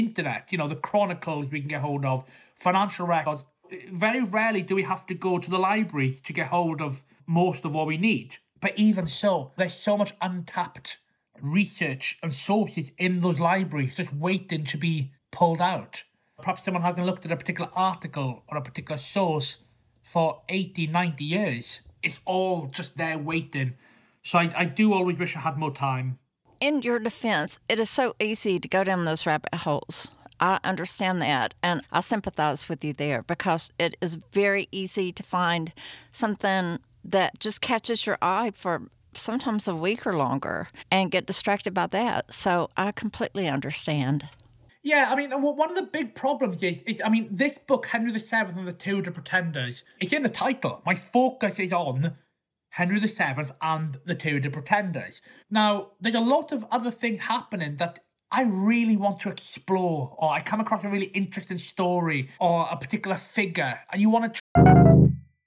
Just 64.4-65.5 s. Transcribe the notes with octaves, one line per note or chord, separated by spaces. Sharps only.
E2 C3 D#3 F#3 F5
F#5
F5
E5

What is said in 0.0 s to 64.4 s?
internet. You know, the chronicles we can get hold of, financial records. very rarely do we have to go to the libraries to get hold of most of what we need. But even so, there's so much untapped research and sources in those libraries just waiting to be pulled out. Perhaps someone hasn't looked at a particular article or a particular source for 80, 90 years. It's all just there waiting. So I, I do always wish I had more time. In your defense, it is so easy to go down those rabbit holes. I understand that and I sympathize with you there because it is very easy to find something that just catches your eye for sometimes a week or longer and get distracted by that. So I completely understand. Yeah, I mean, one of the big problems is, is I mean, this book, Henry VII and the Tudor Pretenders, it's in the title. My focus is on Henry VII and the Tudor Pretenders. Now, there's a lot of other things happening that I really want to explore, or I come across a really interesting story or a particular figure, and you want to